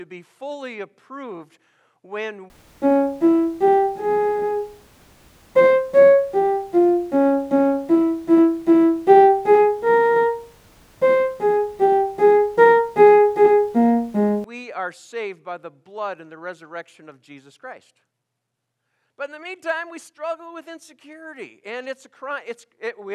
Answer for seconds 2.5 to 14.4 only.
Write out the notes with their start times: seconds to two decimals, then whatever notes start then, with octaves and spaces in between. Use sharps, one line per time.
2.82 C#4
3.21 E4
3.61 G4
3.99 G#4
5.56 C5
5.94 C#5
6.34 G4
6.73 F4
7.12 C#4
7.51 C#4
7.89 E4
8.28 E4
8.67 E4
9.07 G4
9.45 G#4
9.84 A#4
11.02 C5
11.40 G#4
11.80 G4
12.19 G#4
12.58 A#4
12.97 G#4
13.37 G#4
13.75 A#3
14.14 G#3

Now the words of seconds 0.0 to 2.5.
be fully approved when